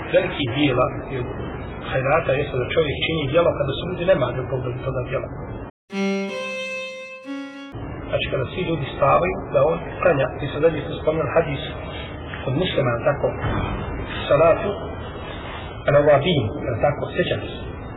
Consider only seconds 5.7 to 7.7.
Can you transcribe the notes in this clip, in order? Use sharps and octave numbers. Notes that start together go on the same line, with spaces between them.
G3
C5
C#4